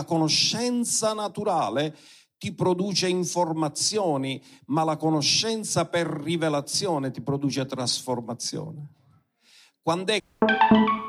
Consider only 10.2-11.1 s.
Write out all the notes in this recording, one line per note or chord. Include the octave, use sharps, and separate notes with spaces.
A3
G5
A5
A3 B5
C#6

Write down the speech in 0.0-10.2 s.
conoscenza naturale ti produce informazioni, ma la conoscenza per rivelazione ti produce trasformazione. Quando è